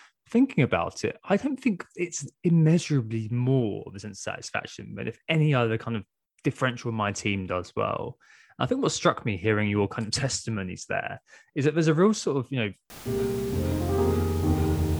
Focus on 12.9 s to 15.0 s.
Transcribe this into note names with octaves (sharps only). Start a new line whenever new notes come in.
C2 A#2 G#3 G4
F1 F2 D#3 G#3 C4
D#4
F4
G4
F2 D#3 A#3 G#4
F1 D#2 D#3